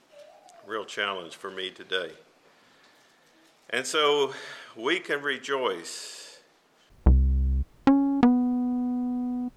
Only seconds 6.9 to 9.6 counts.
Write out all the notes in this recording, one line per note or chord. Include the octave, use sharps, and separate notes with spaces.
C2
C#4
B3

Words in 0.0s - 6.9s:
Real challenge for me today. And so we can rejoice